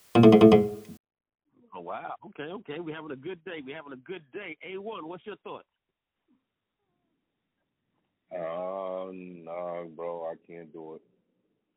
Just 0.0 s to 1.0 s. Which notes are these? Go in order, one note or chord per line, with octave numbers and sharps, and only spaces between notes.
A#2
A2
G#2
A2
G#2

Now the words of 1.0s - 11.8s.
Oh wow. Okay, okay. We're having a good day. We're having a good day. A one. What's your thoughts? Uh, nah, bro, I can't do it.